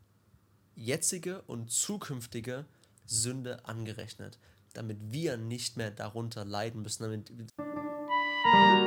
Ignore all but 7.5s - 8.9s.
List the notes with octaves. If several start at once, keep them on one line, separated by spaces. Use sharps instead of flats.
D4
D4
B5
A#3 A#5
G3
A#3
F#4